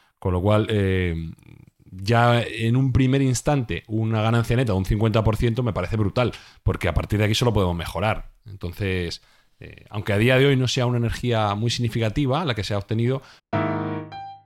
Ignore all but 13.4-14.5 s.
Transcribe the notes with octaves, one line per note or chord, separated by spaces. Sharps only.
G#2 D#3 A#3 E4 E5
G5